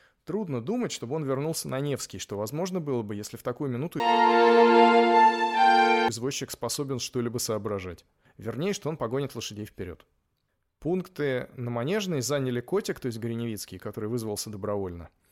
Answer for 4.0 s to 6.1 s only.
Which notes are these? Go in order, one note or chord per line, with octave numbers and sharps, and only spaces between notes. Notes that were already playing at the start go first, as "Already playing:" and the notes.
Already playing: A#3 F4 A4 A#5
A5
F5
A5
A#3 F4 A4 G5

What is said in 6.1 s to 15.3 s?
извозчик способен что-либо соображать. Вернее, что он погонит лошадей вперед. Пункты на Манежной заняли Котик, то есть Гриневицкий, который вызвался добровольно,